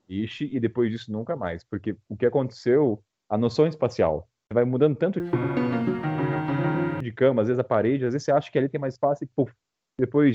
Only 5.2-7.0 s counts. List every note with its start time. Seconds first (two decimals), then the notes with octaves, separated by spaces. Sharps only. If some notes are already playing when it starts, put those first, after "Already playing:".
Already playing: F3
5.33 B2
5.42 C#3
5.57 B3
5.72 A#3
5.87 F#3
6.03 D#3
6.18 C#3
6.33 D#3
6.48 C#3
6.58 F3
6.64 D#3
6.74 F3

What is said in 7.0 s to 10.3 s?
de cama, às vezes a parede, às vezes você acha que ali tem mais fácil e puf. Depois